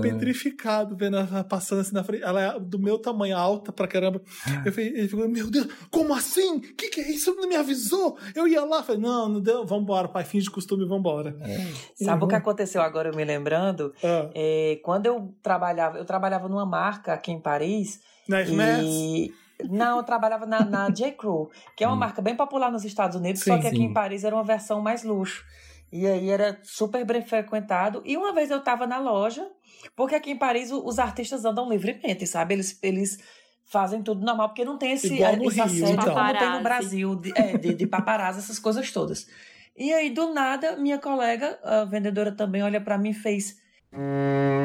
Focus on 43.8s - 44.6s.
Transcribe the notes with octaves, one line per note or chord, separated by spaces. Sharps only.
C#3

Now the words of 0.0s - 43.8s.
petrificado vendo ela passando assim na frente. Ela é do meu tamanho, alta pra caramba. Eu falei, ele ficou, meu Deus, como assim? Que que é isso? Não me avisou? Eu ia lá. Falei, não, não deu. Vambora, pai, finge de costume, vambora. Sabe Uhum. o que aconteceu agora, eu me lembrando? Ah, É, quando eu trabalhava, eu trabalhava numa marca aqui em Paris. na Hermès? E... Não, eu trabalhava na, na J. Crew, que é uma marca bem popular nos Estados Unidos, Sim, só que aqui sim. em Paris era uma versão mais luxo. E aí era super bem frequentado. E uma vez eu tava na loja, porque aqui em Paris os artistas andam livremente, sabe? Eles, eles fazem tudo normal, porque não tem esse, Igual no esse Rio, assédio então. como tem no Brasil, de, é, de, de paparazzi, essas coisas todas. E aí, do nada, minha colega, a vendedora também, olha pra mim e fez: